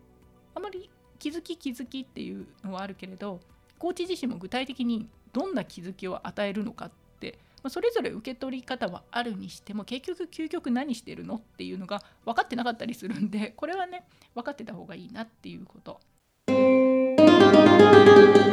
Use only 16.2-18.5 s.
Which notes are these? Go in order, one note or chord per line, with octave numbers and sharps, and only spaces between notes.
C4
D#4
F4
G4
D#4
F4
G#4
G4
G#4
G4
G4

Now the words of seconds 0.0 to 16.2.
あまり気づき気づきっていうのはあるけれどコーチ自身も具体的にどんな気づきを与えるのかってまそれぞれ受け取り方はあるにしても結局究極何してるのっていうのが分かってなかったりするんで これはね分かってた方がいいなっていうこと